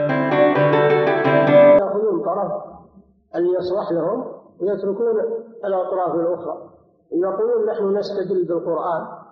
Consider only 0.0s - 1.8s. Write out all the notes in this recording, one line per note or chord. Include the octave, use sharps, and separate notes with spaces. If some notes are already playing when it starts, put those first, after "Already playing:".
Already playing: D3 G3
C4 E4
D4 F#4
D3 G3 G4 B4
F#4 A4
F#4 A4
E4 G4
D3 G3 C4 E4
B3 D4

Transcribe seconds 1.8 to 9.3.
يأخذون طرف اللي يصلح لهم ويتركون الأطراف الأخرى. يقولون نحن نستدل بالقرآن